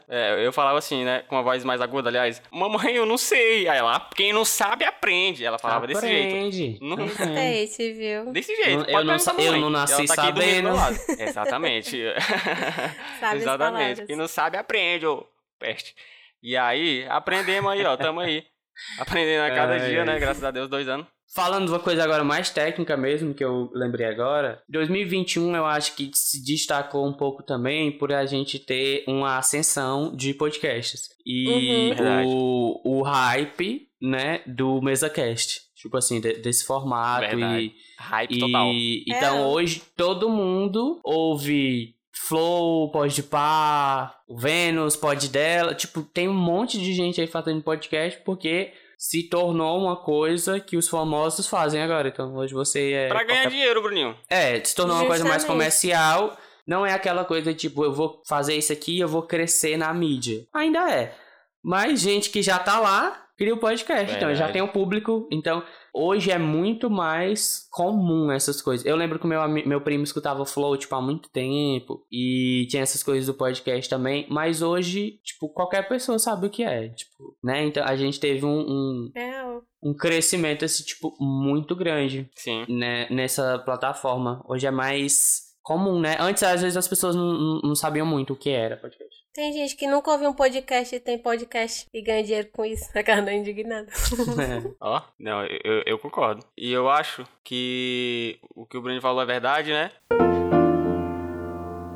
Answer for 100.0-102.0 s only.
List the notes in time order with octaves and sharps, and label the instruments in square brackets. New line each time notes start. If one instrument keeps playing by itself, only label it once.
[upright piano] A#4
F2 F4 A4
E3 D4 F4
F2